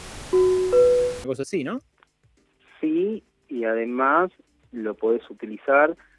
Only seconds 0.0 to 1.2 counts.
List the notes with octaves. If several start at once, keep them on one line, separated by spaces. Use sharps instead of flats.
F#4
B4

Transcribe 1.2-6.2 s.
cosa así, ¿no? Sí, y además lo podés utilizar